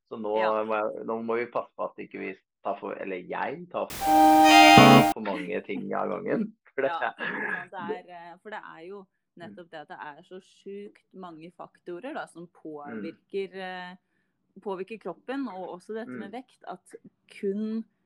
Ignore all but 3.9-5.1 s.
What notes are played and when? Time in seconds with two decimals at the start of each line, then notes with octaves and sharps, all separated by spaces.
4.04 D#4 G5
4.44 D#5 F5
4.78 C#3 A3 B3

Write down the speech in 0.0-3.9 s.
Så nå, ja. må, jeg, nå, må vi passe på at ikke vi tar for, eller jeg tar